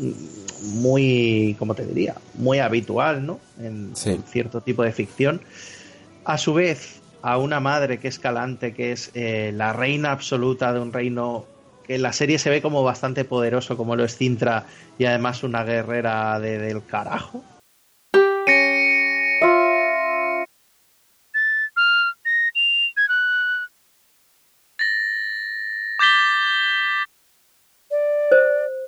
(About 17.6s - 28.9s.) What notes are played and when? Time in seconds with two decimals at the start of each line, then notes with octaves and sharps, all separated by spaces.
18.14 G4 D6
18.47 C#4 A#6 C#7 D#7
19.42 F4 E5
21.34 A6
21.76 F6
22.25 A#6
22.55 F7
22.97 G#6
23.09 F#6
24.79 A6 A#6
25.99 D6 G6 A6 B6 G7
27.91 D5
28.32 C5